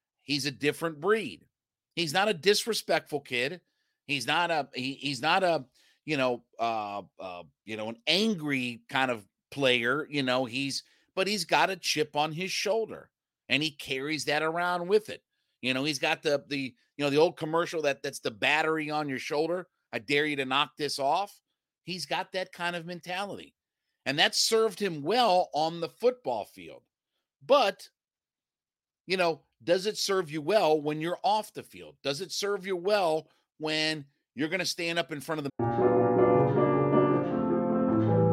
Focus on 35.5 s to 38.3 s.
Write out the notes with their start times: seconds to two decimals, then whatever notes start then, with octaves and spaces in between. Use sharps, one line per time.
35.59 A#2
35.78 F#3 B3 D4 F4
35.97 A#2
36.16 F#3 B3 D4 F4
36.35 C#3
36.55 F#3 A#3 D4
36.73 C#3
36.93 F#3 A#3 D4
37.11 F3
37.31 A3 C4
37.50 F3
37.69 A3 C4
37.88 A2
38.07 E3 G3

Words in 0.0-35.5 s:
He's a different breed. He's not a disrespectful kid. He's not a he, he's not a you know uh uh you know an angry kind of player, you know, he's but he's got a chip on his shoulder and he carries that around with it. You know, he's got the the you know the old commercial that that's the battery on your shoulder. I dare you to knock this off. He's got that kind of mentality. And that served him well on the football field. But, you know, does it serve you well when you're off the field? Does it serve you well when you're going to stand up in front of the